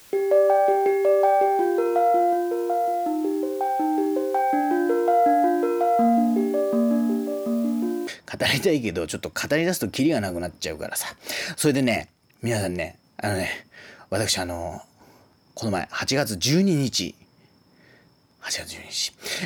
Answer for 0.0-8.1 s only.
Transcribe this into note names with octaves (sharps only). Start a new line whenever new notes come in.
G4
D5
G5
G4
G4
D5
G5
G4
F4
A#4
F5
F4
F4
A#4
F5
F4
D#4
G4
C5
G5
D#4
G4
C5
G5
D4
F4
A#4
F5
D4
F4
A#4
F5
A#3
D4
G4
D5
A#3
D4
G4
D5
A#3
D4
F4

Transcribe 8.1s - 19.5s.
語りたいけど、ちょっと語り出すとキリがなくなっちゃうからさ。それでね、皆さんね、あのね、私あの、この前、8月12日、8月12日、